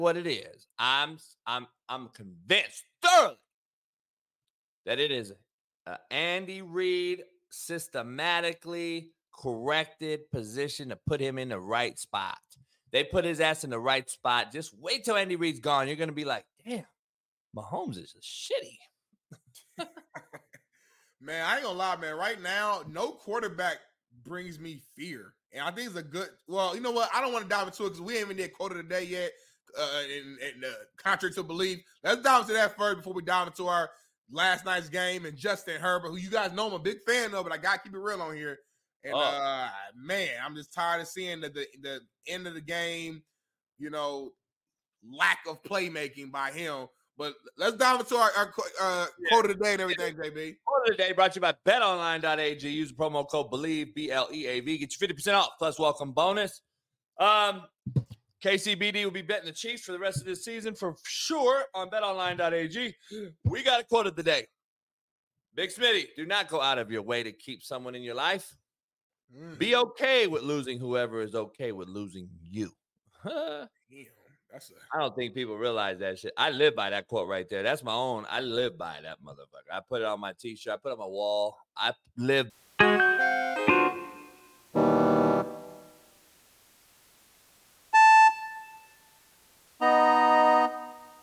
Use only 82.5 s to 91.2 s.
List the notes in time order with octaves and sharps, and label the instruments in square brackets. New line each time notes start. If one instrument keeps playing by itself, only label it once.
[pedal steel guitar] G#3 G#4 [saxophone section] F#4
[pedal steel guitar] G6
[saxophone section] C4 F5 F#5
D#4 G#4 C5
[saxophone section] D3 B3 F#4 [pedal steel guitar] D4 F4 C5
[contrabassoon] D#2 [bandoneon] B2 E3 G3
[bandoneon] A5
[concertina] B3 D#4 D#5 A#5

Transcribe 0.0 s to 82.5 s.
what it is. I'm I'm I'm convinced thoroughly that it is Andy Reid systematically corrected position to put him in the right spot. They put his ass in the right spot. Just wait till Andy Reid's gone. You're to be like, damn, Mahomes is a shitty. man, I ain't gonna lie, man. Right now, no quarterback brings me fear. And I think it's a good, well, you know what? I don't want to dive into it because we ain't even did quote of the day yet. Uh, and, and uh, contrary to belief, let's dive into that first before we dive into our last night's game and Justin Herbert, who you guys know I'm a big fan of, but I gotta keep it real on here. And oh. uh man, I'm just tired of seeing the, the the end of the game, you know, lack of playmaking by him. But let's dive into our, our uh, quote of the day and everything, JB. Quote of the day brought to you by betonline.ag. Use the promo code BELIEVE, B L E A V. Get you 50% off plus welcome bonus. Um, KCBD will be betting the Chiefs for the rest of this season for sure on betonline.ag. We got a quote of the day. Big Smitty, do not go out of your way to keep someone in your life. Mm, Be okay with losing whoever is okay with losing you. I damn, that's a don't think people realize that shit. I live by that quote right there. That's my own. I live by that motherfucker. I put it on my t-shirt. I put it on my wall. I live